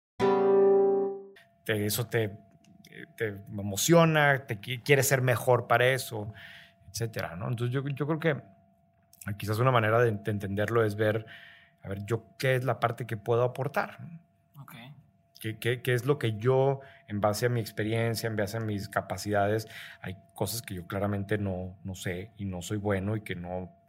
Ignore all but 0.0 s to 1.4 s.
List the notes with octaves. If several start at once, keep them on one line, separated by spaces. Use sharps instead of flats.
C#3 G3 B3